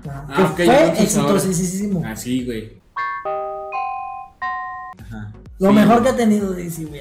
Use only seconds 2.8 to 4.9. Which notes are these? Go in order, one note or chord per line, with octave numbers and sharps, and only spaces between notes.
B5 C#6 G6 A6 C7
G4 D#5 G5 D#6
F#5 G5 C6 D#7
F#5 C6 A#6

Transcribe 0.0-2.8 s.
Ajá. Ah, que ok, fue exitosísimo. Así, güey.